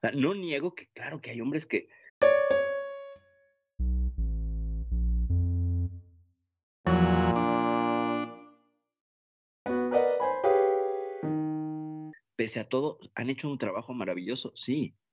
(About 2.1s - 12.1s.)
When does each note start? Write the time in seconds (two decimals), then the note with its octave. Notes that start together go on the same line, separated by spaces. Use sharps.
2.22 C#5 D5
2.51 C#5
3.79 B1
4.17 A1
4.91 A#1
5.29 F2
6.87 E2 A#2 F3 F#3
7.36 D4
9.66 B3 F#4
9.91 A#4 B4 D5 D#5 F#5
10.20 C5 G#5 B5
10.44 G4 G#4 B4 C#5 F5
11.23 D#3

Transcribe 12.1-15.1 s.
pese a todo, han hecho un trabajo maravilloso, sí,